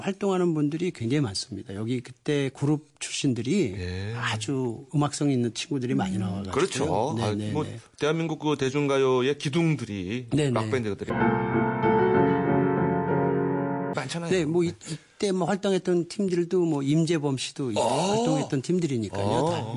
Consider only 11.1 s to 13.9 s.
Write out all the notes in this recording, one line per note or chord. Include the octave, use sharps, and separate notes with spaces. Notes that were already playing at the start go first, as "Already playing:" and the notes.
Already playing: C2 A#2 A3 A#4 C5
C2 A#2 A3 A4
C2 A#2 A3
C2 A#2 A3 A4
F#4
F#2 C#3 F3 A4
F#2 C#3 F3
F#2 C#3 F3
C#3 F3 A#4